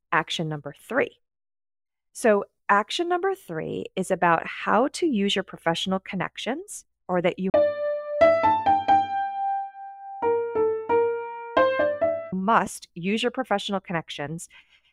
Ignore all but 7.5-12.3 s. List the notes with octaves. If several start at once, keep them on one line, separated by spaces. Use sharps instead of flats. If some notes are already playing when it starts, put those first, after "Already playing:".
D5
E5
A5
G5
G5
A#4
A4
A#4
C5
D5
E5